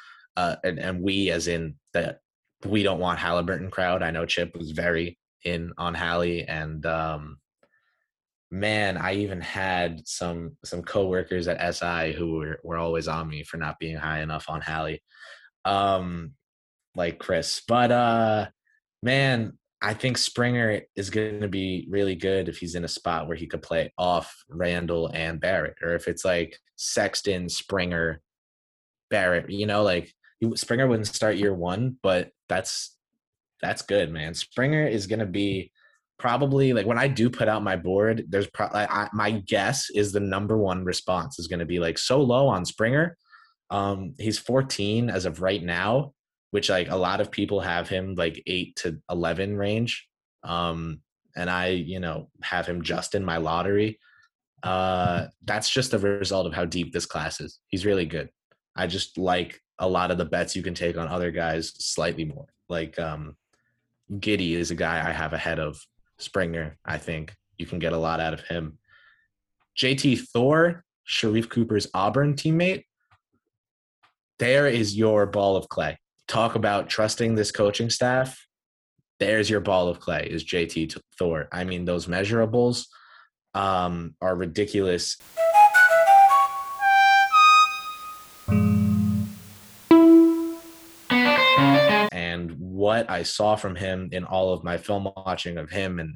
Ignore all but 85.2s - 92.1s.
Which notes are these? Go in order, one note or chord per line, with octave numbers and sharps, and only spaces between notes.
E5
G#5
F#6
E5
G5
C#6
G5
D#6
G2 A#2 F3 G#3
E4
B3
D4
C5
C#3
D5
G#3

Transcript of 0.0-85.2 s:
uh, and, and we as in that we don't want Halliburton crowd. I know Chip was very in on Hallie, and um, man, I even had some some coworkers at SI who were were always on me for not being high enough on Hallie, um, like Chris. But uh, man, I think Springer is going to be really good if he's in a spot where he could play off Randle and Barrett, or if it's like Sexton, Springer, Barrett. You know, like Springer wouldn't start year one, but that's that's good, man. Springer is going to be probably like when I do put out my board. There's probably my guess is the number one response is going to be like so low on Springer. Um, he's 14 as of right now, which like a lot of people have him like eight to 11 range. Um, and I, you know, have him just in my lottery. Uh, that's just a result of how deep this class is. He's really good. I just like a lot of the bets you can take on other guys slightly more. Like um, Giddey is a guy I have ahead of Springer. I think you can get a lot out of him. JT Thor, Sharife Cooper's Auburn teammate. There is your ball of clay. Talk about trusting this coaching staff. There's your ball of clay. Is JT Thor? I mean, those measurables um, are ridiculous.